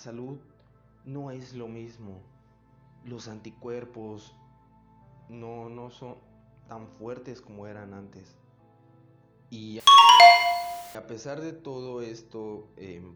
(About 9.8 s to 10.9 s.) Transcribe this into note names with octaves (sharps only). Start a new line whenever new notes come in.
C#6
A#5
B5
F5